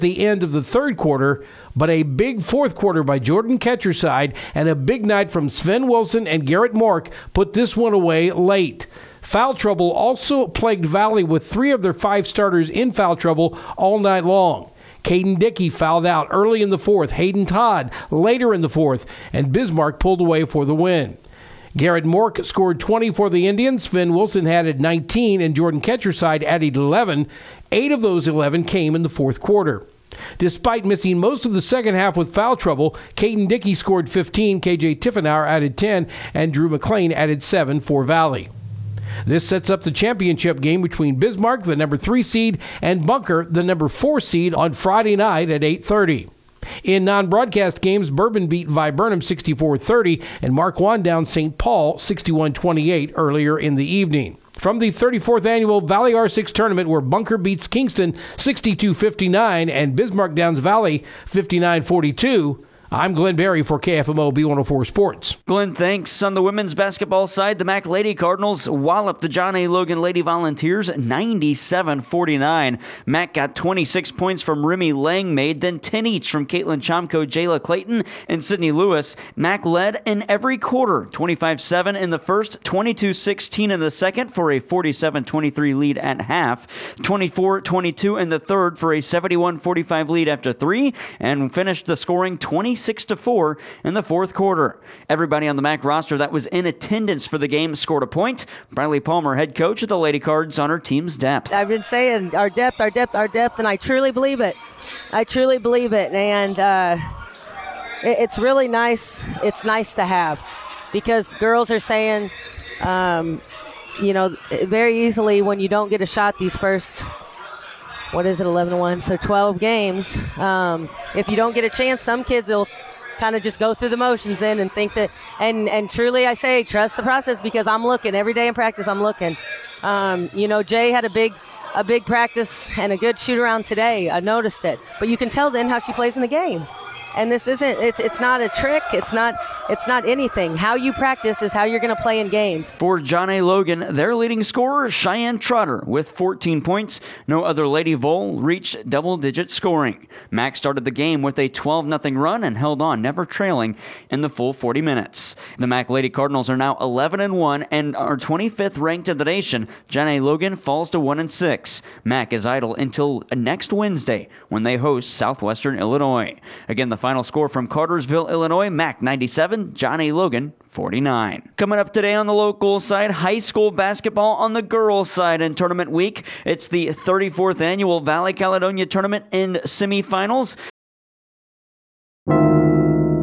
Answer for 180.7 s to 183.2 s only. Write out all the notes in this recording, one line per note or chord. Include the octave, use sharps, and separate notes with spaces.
G#1 D2 G#2 D#3 F4 E5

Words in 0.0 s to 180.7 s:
the end of the third quarter, but a big fourth quarter by Jordan Ketcherside and a big night from Sven Wilson and Garrett Mork put this one away late. Foul trouble also plagued Valley with three of their five starters in foul trouble all night long. Caden Dickey fouled out early in the fourth, Hayden Todd later in the fourth, and Bismarck pulled away for the win. Garrett Mork scored 20 for the Indians. Finn Wilson added 19, and Jordan Ketcherside added 11. Eight of those 11 came in the fourth quarter. Despite missing most of the second half with foul trouble, Caden Dickey scored 15, KJ Tiffenauer added 10, and Drew McLean added 7 for Valley. This sets up the championship game between Bismarck, the number 3 seed, and Bunker, the number 4 seed on Friday night at 8:30. In non-broadcast games, Bourbon beat Viburnum 64-30 and Marquand down St. Paul 61-28 earlier in the evening. From the 34th annual Valley R6 tournament where Bunker beats Kingston 62-59 and Bismarck downs Valley 59-42, I'm Glenn Barry for KFMO B104 Sports. Glenn, thanks. On the women's basketball side, the Mac Lady Cardinals walloped the John A. Logan Lady Volunteers 97 49. Mac got 26 points from Remy Langmaid, then 10 each from Caitlin Chomko, Jayla Clayton, and Sydney Lewis. Mac led in every quarter 25 7 in the first, 22 16 in the second for a 47 23 lead at half, 24 22 in the third for a 71 45 lead after three, and finished the scoring 20. 26 to 4 in the fourth quarter. Everybody on the MAC roster that was in attendance for the game scored a point. Briley Palmer, head coach of the Lady Cards, on her team's depth. I've been saying our depth, our depth, our depth, and I truly believe it. I truly believe it, and uh, it, it's really nice. It's nice to have because girls are saying, um, you know, very easily when you don't get a shot these first what is it, 11 1? So 12 games. Um, if you don't get a chance, some kids will kind of just go through the motions then and think that, and, and truly I say, trust the process because I'm looking every day in practice, I'm looking. Um, you know, Jay had a big, a big practice and a good shoot around today. I noticed it. But you can tell then how she plays in the game and this isn't it's it's not a trick. It's not it's not anything. How you practice is how you're going to play in games. For john a logan their leading scorer cheyenne trotter with 14 points. No other lady vole reached double digit scoring. Mac started the game with a 12-0 run and held on never trailing in the full 40 minutes. The mac lady cardinals are now 11 and 1 and are 25th ranked in the nation. John a logan falls to 1 and 6 mac is idle until next wednesday when they host southwestern illinois. Again the final score from Carterville, Illinois, Mac 97, John A. Logan 49. Coming up today on the local side, high school basketball on the girls' side in tournament week. It's the 34th annual Valley Caledonia tournament in semifinals.